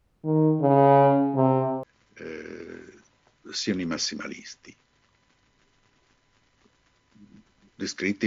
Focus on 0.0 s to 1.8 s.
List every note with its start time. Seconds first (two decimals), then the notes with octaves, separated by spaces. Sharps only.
0.24 D#3
0.61 C#3
1.35 C3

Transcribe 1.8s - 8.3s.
eh, siano i massimalisti, descritti